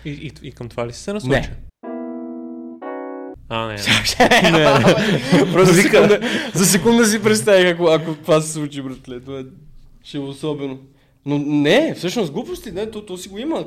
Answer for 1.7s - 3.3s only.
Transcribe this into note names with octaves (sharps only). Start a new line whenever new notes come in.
A#3 B3 E4 G4
C#4 D#4 F#4 B4